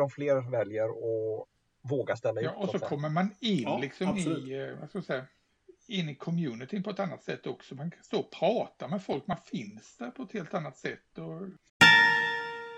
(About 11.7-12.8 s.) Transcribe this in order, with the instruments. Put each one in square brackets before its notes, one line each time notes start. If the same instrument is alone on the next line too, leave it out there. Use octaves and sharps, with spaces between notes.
[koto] A#4 A5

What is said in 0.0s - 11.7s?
om fler väljer att våga ställa ut. Ja, och så kommer man in ja, liksom absolut. i, vad ska jag säga, in i communityn på ett annat sätt också. Man kan stå och prata med folk, man finns där på ett helt annat sätt. Och...